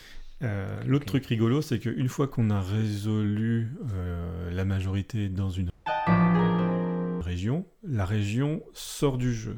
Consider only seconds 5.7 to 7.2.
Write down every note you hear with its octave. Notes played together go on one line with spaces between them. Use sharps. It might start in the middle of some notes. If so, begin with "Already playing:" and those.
D#5 F#5 G5 A5
A1 F3 D4 D6 B6
G#4 A#4
C4